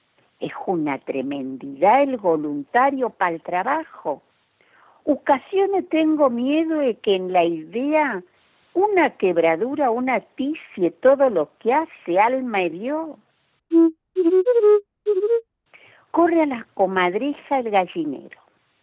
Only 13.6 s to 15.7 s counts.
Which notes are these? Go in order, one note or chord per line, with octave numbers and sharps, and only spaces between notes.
E4
F#4
E4
F#4
B4
A#4
G#4
G#4
F#4
G#4
A#4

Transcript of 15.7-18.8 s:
Corre a la comadreja el gallinero.